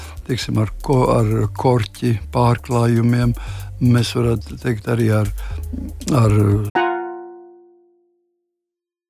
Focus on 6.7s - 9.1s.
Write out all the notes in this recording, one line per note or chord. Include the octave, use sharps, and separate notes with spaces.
F4 F#5 G#5 A#5